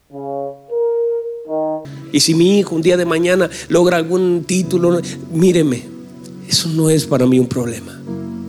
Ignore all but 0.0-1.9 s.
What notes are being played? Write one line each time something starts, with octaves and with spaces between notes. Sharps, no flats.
C#3
A#4
D#3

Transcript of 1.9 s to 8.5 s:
Y si mi hijo un día de mañana logra algún título, míreme, eso no es para mí un problema.